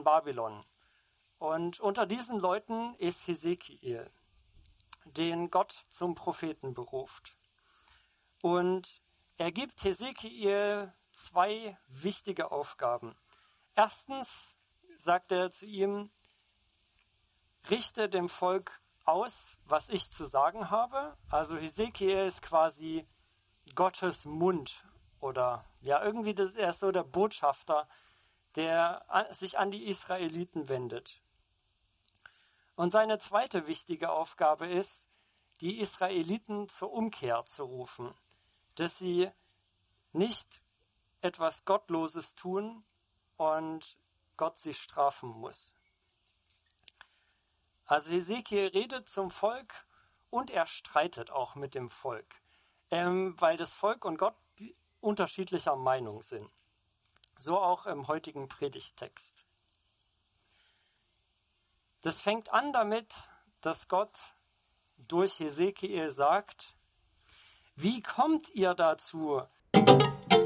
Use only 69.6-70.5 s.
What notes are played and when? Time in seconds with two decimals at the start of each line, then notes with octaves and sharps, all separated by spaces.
69.74 A#1 D#3 G#3
69.87 C#3 B3 C4 D#4 G4 A#4
70.00 G#4 A#5
70.31 F4 A4 A#4 F5 G5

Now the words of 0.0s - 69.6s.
Babylon. Und unter diesen Leuten ist Hesekiel, den Gott zum Propheten beruft. Und er gibt Hesekiel zwei wichtige Aufgaben. Erstens sagt er zu ihm, richte dem Volk aus, was ich zu sagen habe. Also Hesekiel ist quasi Gottes Mund oder ja, irgendwie das ist er so der Botschafter, der sich an die Israeliten wendet. Und seine zweite wichtige Aufgabe ist, die Israeliten zur Umkehr zu rufen dass sie nicht etwas Gottloses tun und Gott sie strafen muss. Also Hesekiel redet zum Volk und er streitet auch mit dem Volk, ähm, weil das Volk und Gott unterschiedlicher Meinung sind. So auch im heutigen Predigtext. Das fängt an damit, dass Gott durch Hesekiel sagt, wie kommt ihr dazu,